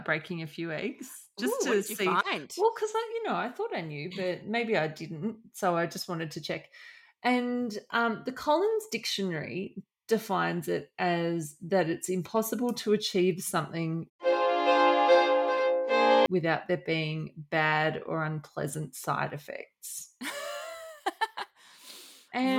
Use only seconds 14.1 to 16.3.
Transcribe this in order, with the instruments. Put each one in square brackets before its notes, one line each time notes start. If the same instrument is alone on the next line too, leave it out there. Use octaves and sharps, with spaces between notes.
[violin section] D4 F4 G#4 C5
C5
C5
C5
A#3 D4 G#4 C5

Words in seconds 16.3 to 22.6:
without there being bad or unpleasant side effects. And